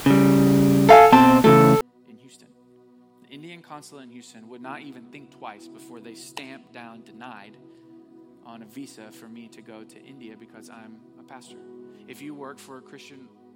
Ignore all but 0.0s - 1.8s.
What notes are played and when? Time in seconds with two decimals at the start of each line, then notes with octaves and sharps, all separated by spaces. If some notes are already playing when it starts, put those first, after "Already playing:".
0.06 C#3 G3
0.89 A4 F5 G#5
1.12 B2 C4 C5 A5
1.44 C#3 E3 A3 A4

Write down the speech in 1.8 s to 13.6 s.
in Houston. The Indian consulate in Houston would not even think twice before they stamped down denied on a visa for me to go to India because I'm a pastor. If you work for a Christian